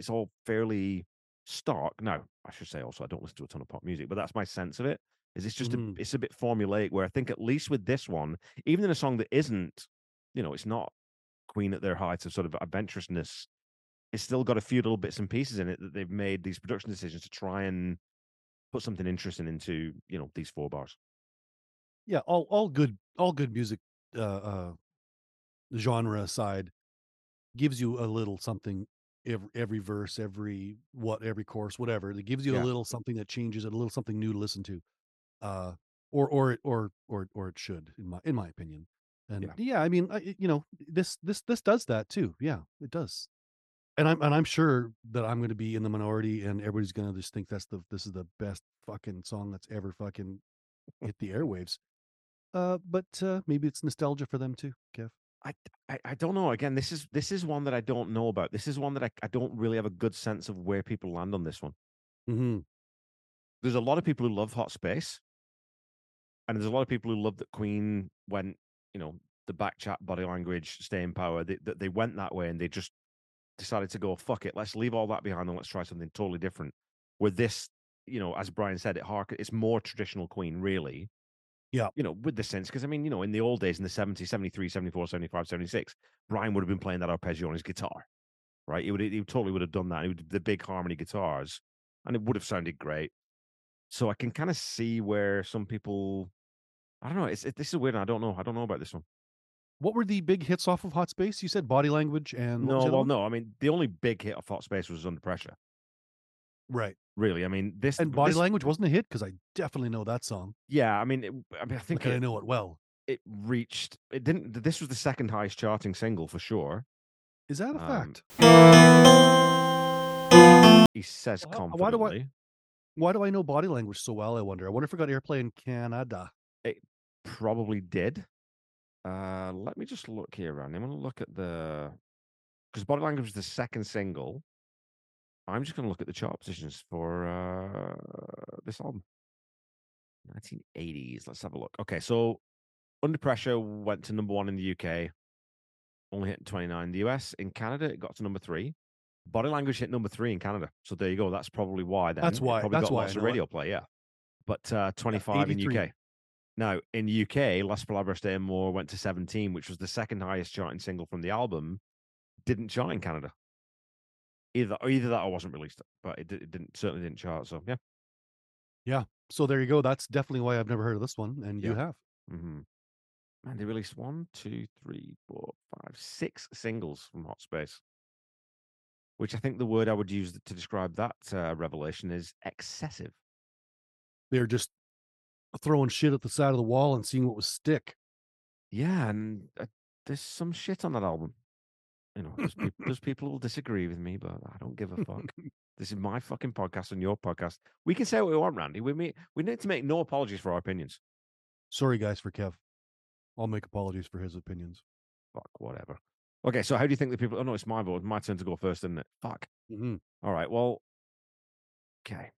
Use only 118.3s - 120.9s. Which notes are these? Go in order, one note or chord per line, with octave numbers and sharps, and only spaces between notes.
E3 A#3 E4
B3
C4
F3 B3 F4
A3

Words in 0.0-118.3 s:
It's all fairly stark. Now, I should say also, I don't listen to a ton of pop music, but that's my sense of it. Is it's just Mhm. a, it's a bit formulaic. Where I think at least with this one, even in a song that isn't, you know, it's not Queen at their height of sort of adventurousness. It's still got a few little bits and pieces in it that they've made these production decisions to try and put something interesting into, you know, these four bars. yeah, all all good all good music uh, uh genre aside gives you a little something every every verse, every what every course, whatever. It gives you Yeah. a little something that changes it, a little something new to listen to. Uh or or it or or or it should in my in my opinion. And Yeah. yeah, I mean, I, you know, this this this does that too. Yeah, it does. And I'm and I'm sure that I'm going to be in the minority, and everybody's going to just think that's the this is the best fucking song that's ever fucking hit the airwaves. Uh, but uh, maybe it's nostalgia for them too, Kev. I, I I don't know. Again, this is this is one that I don't know about. This is one that I, I don't really have a good sense of where people land on this one. Mm-hmm. There's a lot of people who love Hot Space, and there's a lot of people who love that Queen went, you know, the back chat, body language, Staying Power. They, that they went that way, and they just decided to go, fuck it, let's leave all that behind and let's try something totally different. With this, you know, as Brian said, it hark, it's more traditional Queen, really. Yeah. You know, with the sense, because I mean, you know, in the old days, in the 70s, 73, 74, 75, 76, Brian would have been playing that arpeggio on his guitar, right? He would, he totally would have done that. He would the big harmony guitars, and it would have sounded great. So I can kind of see where some people, I don't know. It's it, this is weird. I don't know. I don't know about this one. What were the big hits off of Hot Space? You said Body Language and No, well, no. I mean, the only big hit of Hot Space was Under Pressure. right. Really, I mean, this And Body this- Language wasn't a hit because I definitely know that song. Yeah, I mean, it, I mean, I think Like, I know it well. it reached. It didn't. This was the second highest charting single for sure. Is that a Um, fact?